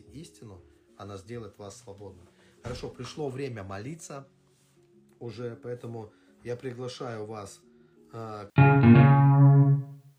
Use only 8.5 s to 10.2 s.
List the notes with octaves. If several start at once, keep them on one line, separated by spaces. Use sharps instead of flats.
C#3
A#2
C#3